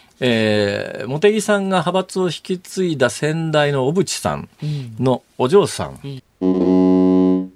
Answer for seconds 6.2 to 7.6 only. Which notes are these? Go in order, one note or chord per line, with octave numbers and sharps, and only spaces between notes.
F#2
F#2
F2
F#2